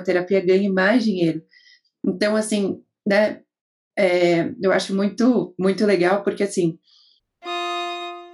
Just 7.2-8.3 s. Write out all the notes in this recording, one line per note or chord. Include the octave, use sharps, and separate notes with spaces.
F4 D#6